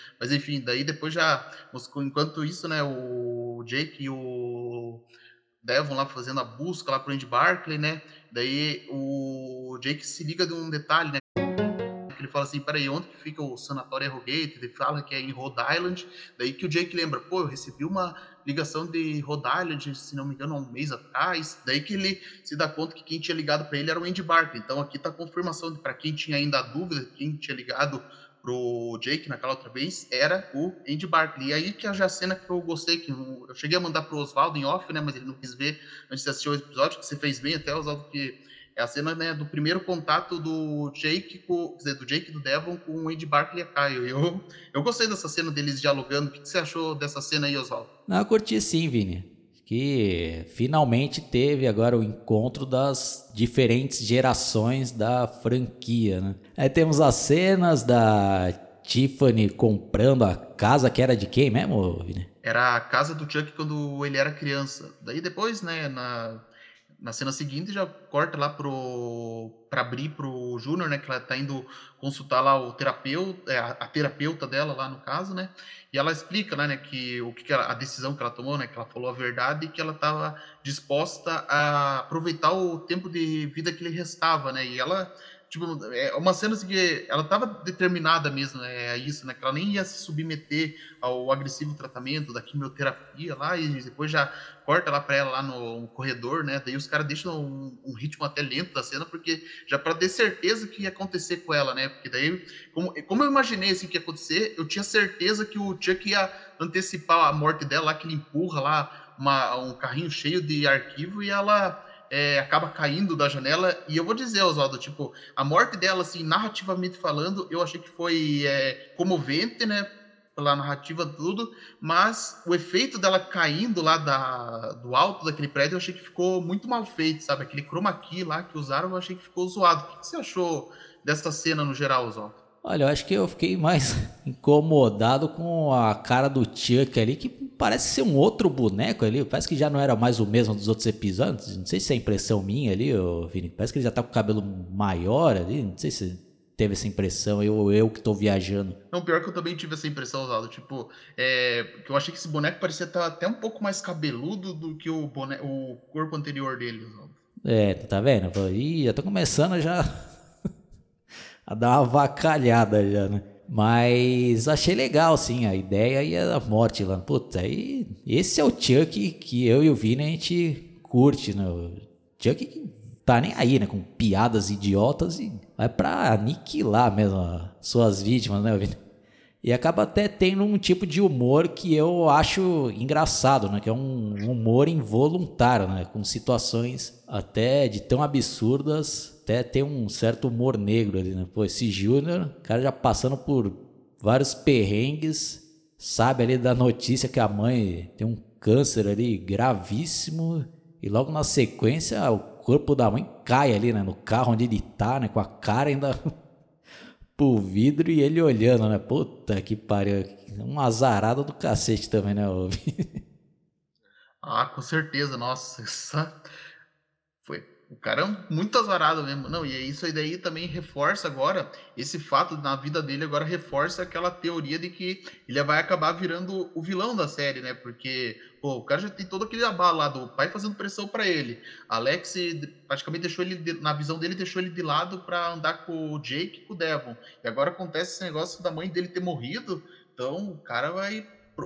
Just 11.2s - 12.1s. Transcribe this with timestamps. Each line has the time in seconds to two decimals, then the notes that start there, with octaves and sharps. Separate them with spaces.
11.36 F#3 C#4
11.58 G#3
11.79 A#3